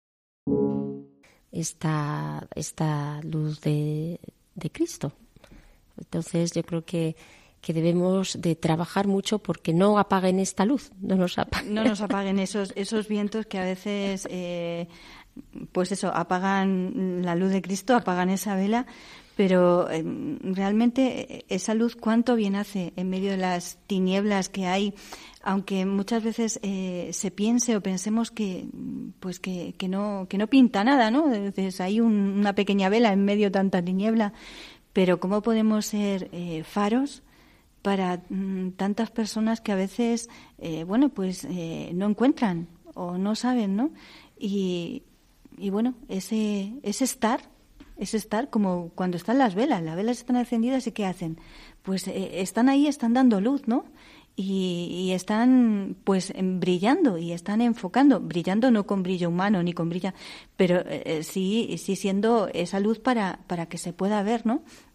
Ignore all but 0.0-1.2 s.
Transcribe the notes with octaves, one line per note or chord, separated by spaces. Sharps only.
C#3 G#3 C#4 G#4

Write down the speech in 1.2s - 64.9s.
esta, esta luz de, de Cristo. Entonces yo creo que, que debemos de trabajar mucho porque no apaguen esta luz, no nos apaguen. no nos apaguen esos esos vientos que a veces eh, pues eso apagan la luz de Cristo apagan esa vela pero eh, realmente esa luz cuánto bien hace en medio de las tinieblas que hay aunque muchas veces eh, se piense o pensemos que pues que, que no que no pinta nada no Entonces, hay un- una pequeña vela en medio de tanta tiniebla pero cómo podemos ser eh, faros para mm, tantas personas que a veces, eh, bueno, pues eh, no encuentran o no saben, ¿no? Y, y bueno, ese, ese estar, ese estar como cuando están las velas, las velas están encendidas y ¿qué hacen? Pues eh, están ahí, están dando luz, ¿no? Y, y están pues brillando y están enfocando, brillando no con brillo humano ni con brilla, pero eh, eh, sí, sí siendo esa luz para, para que se pueda ver, ¿no?